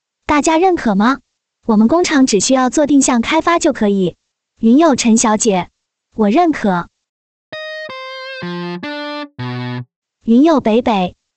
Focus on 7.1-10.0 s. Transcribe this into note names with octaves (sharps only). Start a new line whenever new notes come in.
D#5
C5
F3
D4
B2